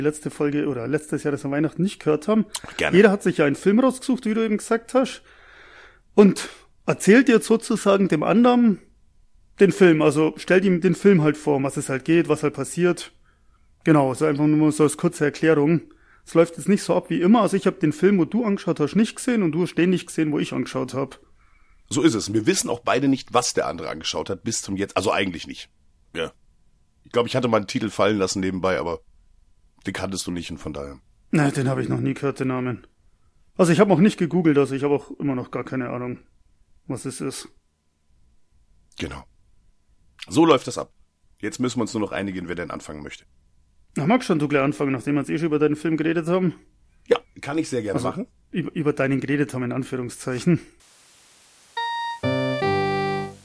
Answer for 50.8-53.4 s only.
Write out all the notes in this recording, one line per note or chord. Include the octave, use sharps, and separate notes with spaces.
A#5
C3 D5
G1 G2 G4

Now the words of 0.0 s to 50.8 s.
letzte Folge oder letztes Jahr das an Weihnachten nicht gehört haben. Gerne. Jeder hat sich ja einen Film rausgesucht, wie du eben gesagt hast, und erzählt jetzt sozusagen dem anderen den Film. Also stellt ihm den Film halt vor, um was es halt geht, was halt passiert. Genau, so einfach nur so als kurze Erklärung. Es läuft jetzt nicht so ab wie immer. Also ich habe den Film, wo du angeschaut hast, nicht gesehen und du hast den nicht gesehen, wo ich angeschaut habe. So ist es. Wir wissen auch beide nicht, was der andere angeschaut hat, bis zum jetzt. Also eigentlich nicht. Ja. Ich glaube, ich hatte mal einen Titel fallen lassen nebenbei, aber den kanntest du nicht und von daher. Na, den habe ich noch nie gehört, den Namen. Also ich habe auch nicht gegoogelt, also ich habe auch immer noch gar keine Ahnung, was es ist. Genau. So läuft das ab. Jetzt müssen wir uns nur noch einigen, wer denn anfangen möchte. Na, magst schon du gleich anfangen, nachdem wir jetzt eh schon über deinen Film geredet haben? Ja, kann ich sehr gerne Also, machen. Über, über deinen geredet haben, in Anführungszeichen.